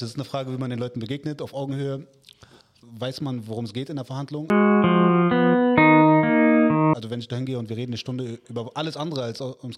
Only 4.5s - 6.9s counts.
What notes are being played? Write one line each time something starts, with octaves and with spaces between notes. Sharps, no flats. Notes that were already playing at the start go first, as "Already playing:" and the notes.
Already playing: G#3 F#4
F3
B3
D#3 D#4
A#3
D#3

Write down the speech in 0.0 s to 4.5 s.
Das ist eine Frage, wie man den Leuten begegnet. Auf Augenhöhe weiß man, worum es geht in der Verhandlung.